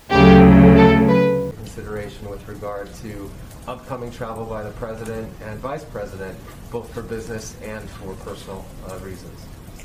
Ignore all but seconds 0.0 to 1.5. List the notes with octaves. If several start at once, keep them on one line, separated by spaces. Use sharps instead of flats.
D2 C#3 F#3 A3 G4
A4
B4